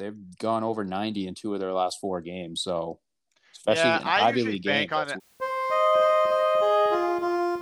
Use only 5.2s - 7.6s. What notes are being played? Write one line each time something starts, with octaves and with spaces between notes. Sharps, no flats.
C5
D#5
C5
D#5
G#4
F4
F4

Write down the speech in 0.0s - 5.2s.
They've gone over ninety in two of their last four games. So especially yeah, I Ivy usually League bank on it.